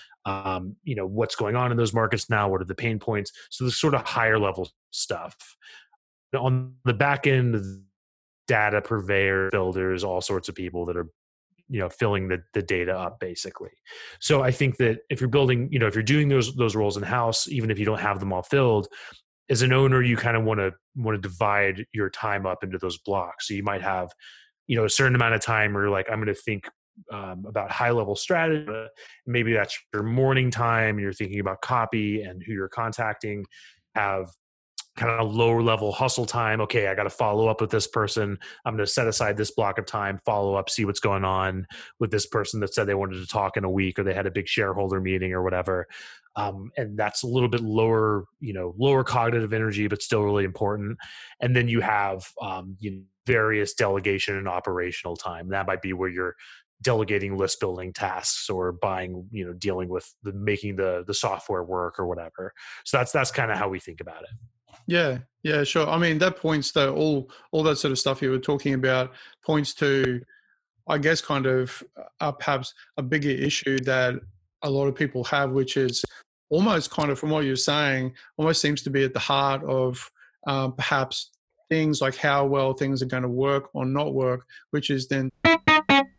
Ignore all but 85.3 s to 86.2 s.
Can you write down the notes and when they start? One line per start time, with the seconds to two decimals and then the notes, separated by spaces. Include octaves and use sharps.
85.45 E4
85.68 D#4
85.90 C#4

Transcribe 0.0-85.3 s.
um, you know what's going on in those markets now what are the pain points so the sort of higher level stuff. On the back end data purveyor builders all sorts of people that are you know filling the, the data up basically. So i think that if you're building you know if you're doing those those roles in house even if you don't have them all filled as an owner you kind of want to want to divide your time up into those blocks so you might have you know a certain amount of time where like i'm going to think um, about high level strategy. Maybe that's your morning time. You're thinking about copy and who you're contacting. Have kind of lower level hustle time. Okay, I got to follow up with this person. I'm going to set aside this block of time, follow up, see what's going on with this person that said they wanted to talk in a week or they had a big shareholder meeting or whatever. Um, and that's a little bit lower, you know, lower cognitive energy, but still really important. And then you have um, you know, various delegation and operational time. That might be where you're delegating list building tasks or buying you know dealing with the making the the software work or whatever so that's that's kind of how we think about it yeah, yeah, sure. I mean, that points to all all that sort of stuff you were talking about points to, I guess, kind of uh, perhaps a bigger issue that a lot of people have, which is almost kind of from what you're saying, almost seems to be at the heart of um, perhaps things like how well things are going to work or not work, which is then